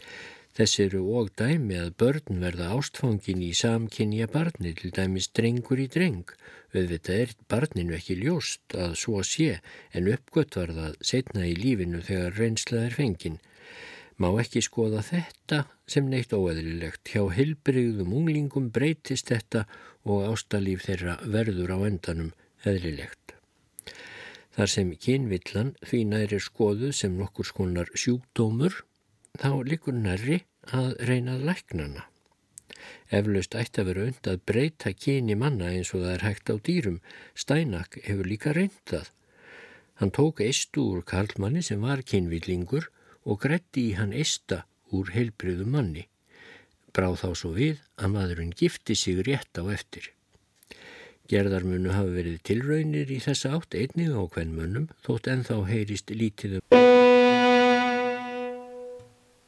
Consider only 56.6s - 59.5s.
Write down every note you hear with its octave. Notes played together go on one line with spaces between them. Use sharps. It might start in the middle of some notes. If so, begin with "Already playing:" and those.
B3 B4